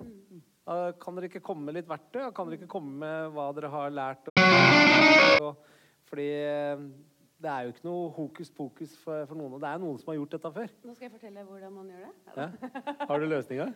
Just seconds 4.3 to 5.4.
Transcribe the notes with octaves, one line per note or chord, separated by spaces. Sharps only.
F#3
C3 F4
D4
D4 D#4
D#4
B4 C#5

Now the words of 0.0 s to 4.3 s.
Mm. kan dere ikke komme med litt verktøy? Kan dere ikke komme med hva dere har lært?